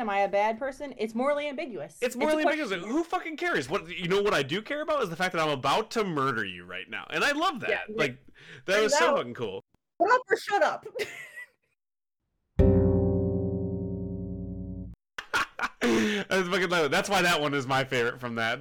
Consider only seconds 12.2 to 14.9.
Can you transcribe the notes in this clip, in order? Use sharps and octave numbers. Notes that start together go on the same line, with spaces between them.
A#1 F#2 G3 C4